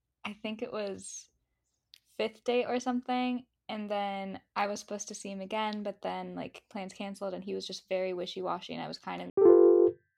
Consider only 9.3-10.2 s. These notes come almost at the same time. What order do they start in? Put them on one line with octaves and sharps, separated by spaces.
G4 A4 F4 B4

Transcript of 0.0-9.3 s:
I think it was fifth date or something, and then I was supposed to see him again, but then like plans canceled, and he was just very wishy washy, and I was kind of